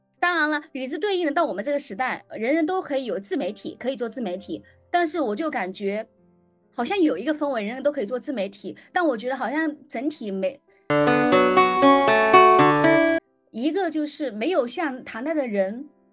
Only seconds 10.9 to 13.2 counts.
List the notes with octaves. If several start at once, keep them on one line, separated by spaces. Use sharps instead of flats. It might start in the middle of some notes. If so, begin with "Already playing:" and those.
Already playing: D3
B3
F#3
F#4
C#4
A3
F#4
D3
E4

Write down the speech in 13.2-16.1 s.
一个就是没有像唐代的人，